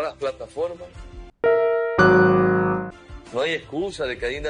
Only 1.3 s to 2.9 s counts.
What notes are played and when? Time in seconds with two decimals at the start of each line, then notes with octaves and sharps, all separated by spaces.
1.44 A#4 E5
1.98 G#1 F#3 D6 F#6